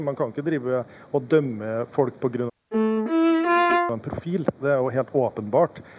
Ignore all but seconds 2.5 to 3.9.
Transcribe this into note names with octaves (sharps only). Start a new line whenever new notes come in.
A3
E4
F4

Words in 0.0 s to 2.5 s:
Man kan ikke drive og dømme folk pga.